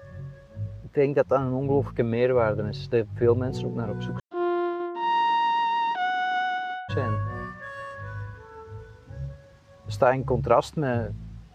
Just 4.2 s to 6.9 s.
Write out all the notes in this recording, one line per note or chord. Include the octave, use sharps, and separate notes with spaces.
F4
A#5
F#5